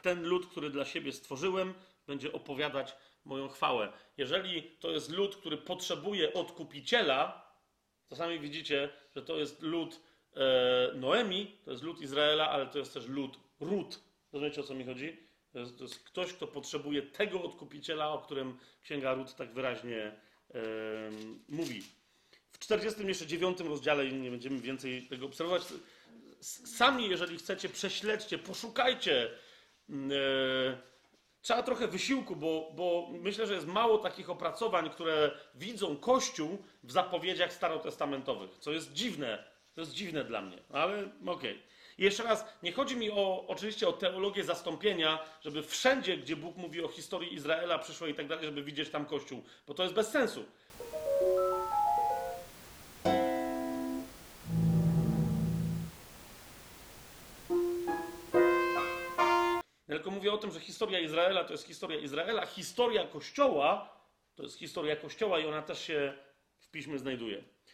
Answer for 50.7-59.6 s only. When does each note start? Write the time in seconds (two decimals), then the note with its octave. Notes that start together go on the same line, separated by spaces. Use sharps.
50.80 A#4
50.93 D#5
51.06 C#5
51.21 F#4
51.37 E6
51.52 A5
51.72 G#5
51.86 F5
51.98 A#4
52.10 C5
53.05 C4 E4 A4 C5 E5 F#5
54.42 A1 D2 B2 D#3 E3 G3
57.50 F4
57.88 E4 G#5
58.34 F4 B4 C5 D#5
58.76 F5 C#6 D#6
59.18 F4 D#5 F5 A#5 C6 D6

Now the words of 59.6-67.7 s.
Tylko mówię o tym, że historia Izraela to jest historia Izraela, historia Kościoła to jest historia Kościoła i ona też się w Piśmie znajduje.